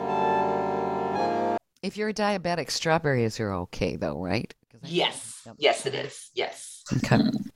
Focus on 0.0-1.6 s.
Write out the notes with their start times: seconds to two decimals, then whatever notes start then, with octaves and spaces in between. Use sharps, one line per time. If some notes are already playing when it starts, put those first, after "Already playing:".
Already playing: F#2 D3 G3 A#3
0.08 A5
1.14 G#2 F3 A#3 G#5